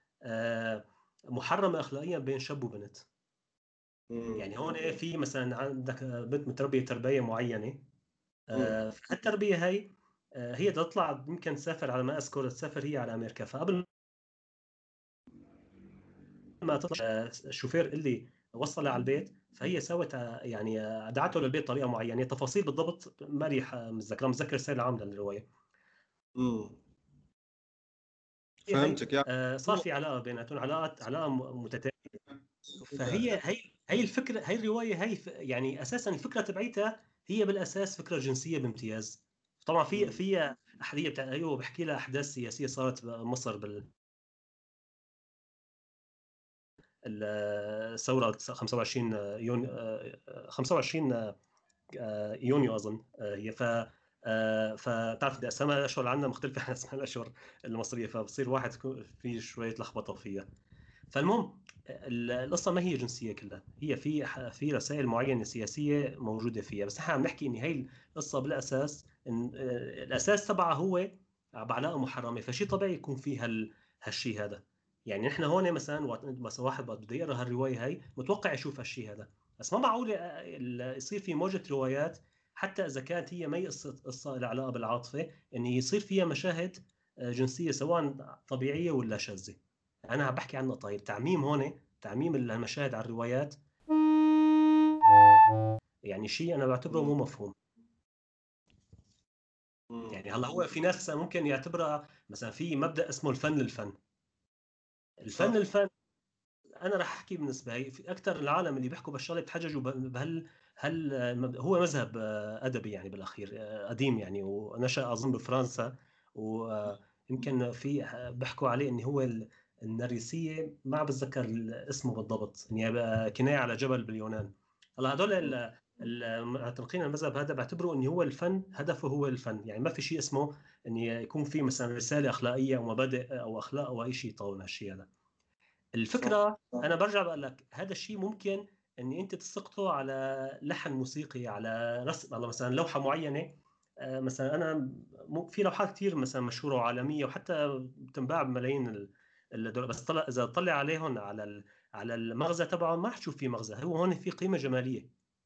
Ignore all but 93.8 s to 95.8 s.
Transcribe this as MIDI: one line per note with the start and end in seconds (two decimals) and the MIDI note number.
93.90 94.95 63
95.03 95.32 44
95.03 95.50 81
95.46 95.73 45